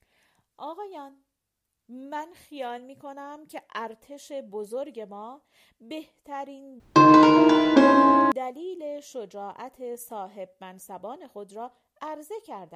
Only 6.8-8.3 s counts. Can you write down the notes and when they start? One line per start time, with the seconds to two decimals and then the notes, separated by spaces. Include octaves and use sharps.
6.96 D#3 C5
7.14 B4
7.23 A#4
7.36 E4
7.49 B4
7.76 C#4 C5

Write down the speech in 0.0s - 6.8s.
آقایان من خیال می کنم که ارتش بزرگ ما بهترین